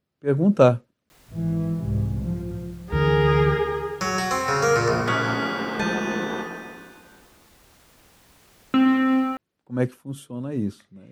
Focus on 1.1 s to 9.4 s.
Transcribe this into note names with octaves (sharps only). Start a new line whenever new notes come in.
G#1 E3
C2 G#2
F3
D2 D3 E3 G#4 A#4
F#3
F#4
C4
C#3
A#3
A#2
A#1
D2 G#2 C#4 D#6 F#6 B6
F3 G#3 A5 G6 D#7
C4